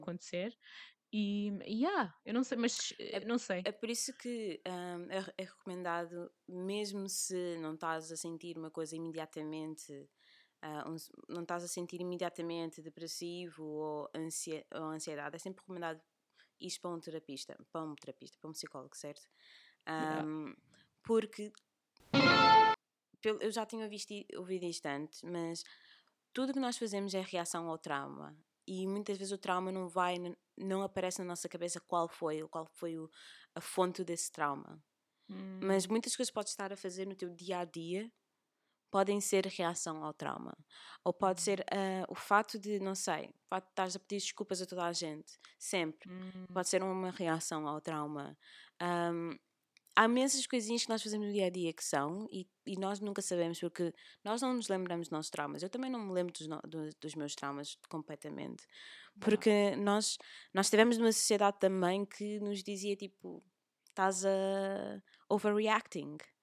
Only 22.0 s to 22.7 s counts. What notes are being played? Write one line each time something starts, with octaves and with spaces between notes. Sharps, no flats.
C#4
C5
F4
A4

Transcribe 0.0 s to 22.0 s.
acontecer, e, yeah, eu não sei, mas é, não sei. É por isso que um, é, é, recomendado, mesmo se não estás a sentir uma coisa imediatamente, uh, um, não estás a sentir imediatamente depressivo ou, ansia, ou ansiedade, é sempre recomendado ir para um terapista, para um terapista, para um psicólogo, certo? Um, yeah. Porque